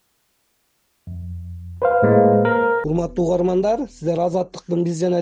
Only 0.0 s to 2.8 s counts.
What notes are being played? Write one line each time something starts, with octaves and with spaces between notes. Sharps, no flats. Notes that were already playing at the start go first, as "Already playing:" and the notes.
F2
B4 C5 F5
A2 G#3 A#3
A#4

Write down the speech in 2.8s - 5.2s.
Урматтуу угармандар сиздер азаттыктын биз жана